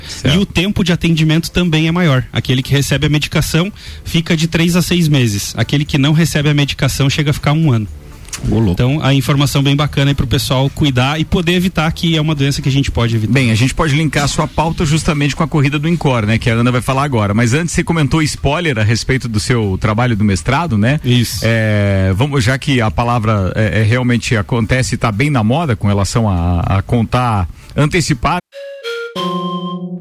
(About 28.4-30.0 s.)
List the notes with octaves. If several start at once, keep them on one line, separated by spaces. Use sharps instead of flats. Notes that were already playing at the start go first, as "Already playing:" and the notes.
C#5
A#4
F3 F#3 C6